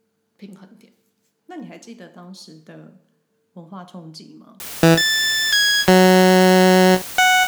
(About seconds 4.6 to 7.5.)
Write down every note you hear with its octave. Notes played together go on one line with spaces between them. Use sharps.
E3
A6
G#6
F#3
F#5